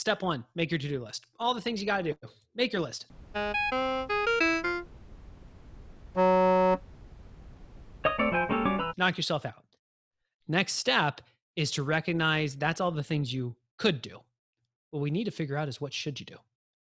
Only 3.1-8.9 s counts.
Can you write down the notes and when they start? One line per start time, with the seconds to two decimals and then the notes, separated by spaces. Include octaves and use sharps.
3.35 G#3
3.54 G#5
3.72 C4
4.09 G#4
4.26 A#4
4.40 E4
4.64 F4
6.16 F#3
8.05 C#5 D#5 D#6
8.18 A3 C4 A4 C#5 D5
8.31 F3 E4 C5 G#5 G6
8.49 G#3 A#3 C#4 G4 A4
8.65 G3 C#4 F#4 C#5 D6
8.78 E3 B4 A#5 B5 E6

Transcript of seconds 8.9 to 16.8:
Knock yourself out. Next step is to recognize that's all the things you could do. What we need to figure out is what should you do?